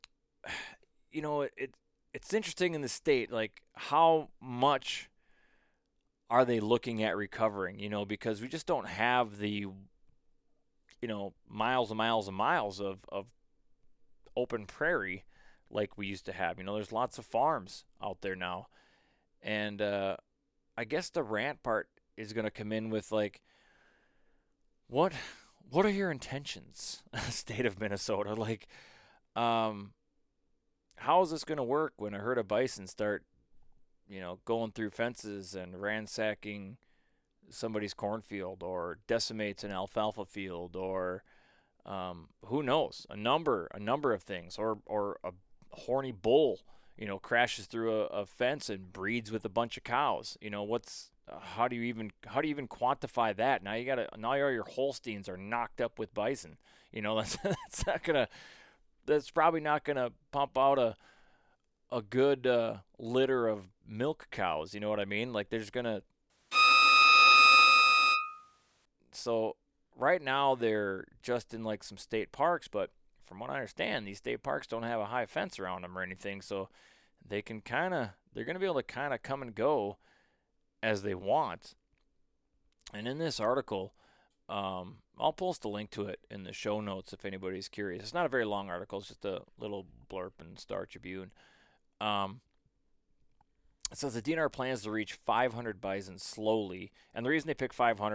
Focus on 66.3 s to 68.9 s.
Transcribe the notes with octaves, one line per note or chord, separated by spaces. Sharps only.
D#6 E6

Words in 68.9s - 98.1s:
so right now they're just in like some state parks, but from what I understand, these state parks don't have a high fence around them or anything, so they can kind of they're going to be able to kind of come and go as they want. And in this article, um, I'll post a link to it in the show notes if anybody's curious. It's not a very long article; it's just a little blurb in Star Tribune. Um, says the DNR plans to reach 500 bison slowly, and the reason they pick 500